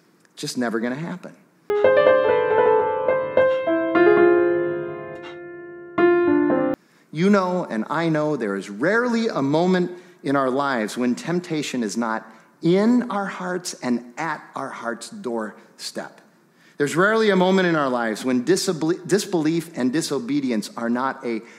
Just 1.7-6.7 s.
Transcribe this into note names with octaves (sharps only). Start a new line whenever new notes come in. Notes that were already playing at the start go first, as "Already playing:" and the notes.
Already playing: G#4
C5
D5
C5
A4
B4
A4
B4
A4
A4
C5
C5
E4
F4
G#4
F4
F4
D4
C4
D4